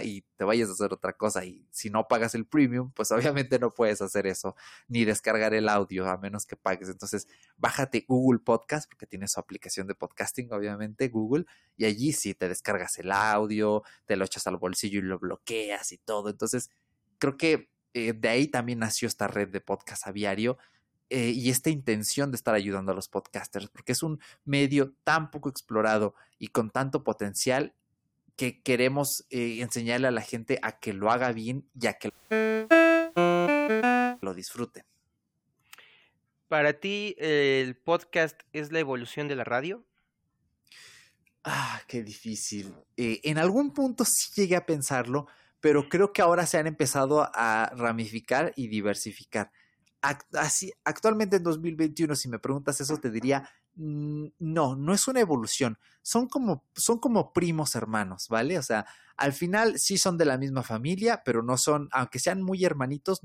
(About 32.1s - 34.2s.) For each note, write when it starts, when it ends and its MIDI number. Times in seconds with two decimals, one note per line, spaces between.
32.31 32.59 57
32.71 33.03 64
33.17 33.45 53
33.47 33.64 62
33.68 33.78 57
33.83 34.09 59